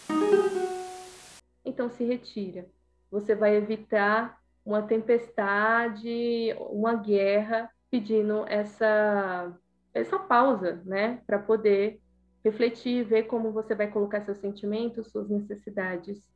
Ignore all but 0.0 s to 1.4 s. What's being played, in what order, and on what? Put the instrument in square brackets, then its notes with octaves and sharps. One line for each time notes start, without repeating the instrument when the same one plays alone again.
[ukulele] D#4
G#4
G4
G4
F#4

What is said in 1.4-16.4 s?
Então se retira. Você vai evitar uma tempestade, uma guerra, pedindo essa essa pausa, né, para poder refletir, ver como você vai colocar seus sentimentos, suas necessidades.